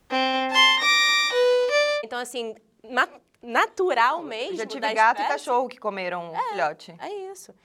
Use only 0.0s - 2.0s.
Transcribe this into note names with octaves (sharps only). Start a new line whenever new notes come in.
C4
A5 C6
D6 A#6
B4
D5